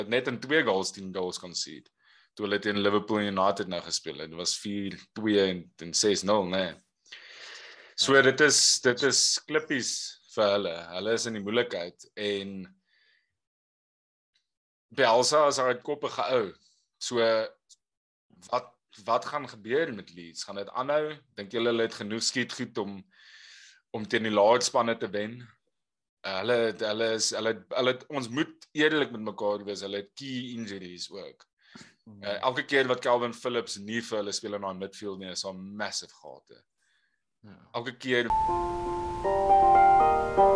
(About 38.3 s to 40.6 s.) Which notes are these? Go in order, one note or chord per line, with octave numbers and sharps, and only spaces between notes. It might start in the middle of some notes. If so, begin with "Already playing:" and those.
Already playing: A5
F4
F4
G3 A#5
G5
F4
F5
A#3 D#5
G3 G5